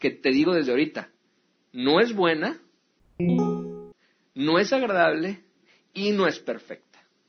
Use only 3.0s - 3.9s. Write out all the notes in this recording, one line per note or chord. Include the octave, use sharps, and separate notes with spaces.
F3
B3
G#4